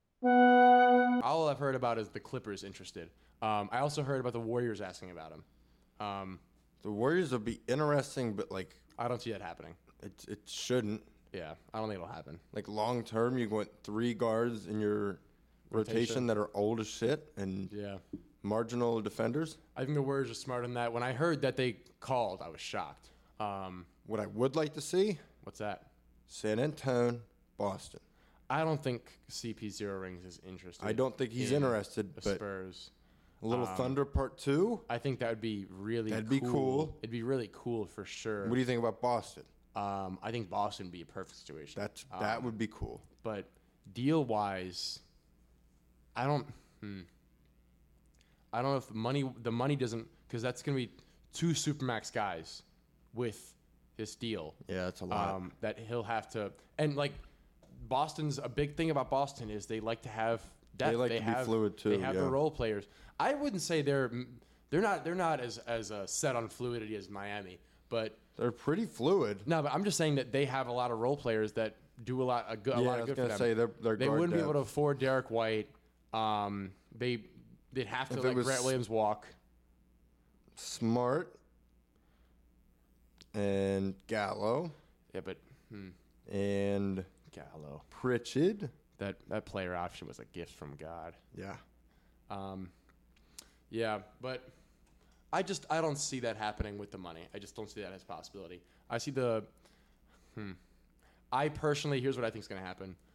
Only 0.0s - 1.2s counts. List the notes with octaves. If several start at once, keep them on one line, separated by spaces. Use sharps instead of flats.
B3 F#5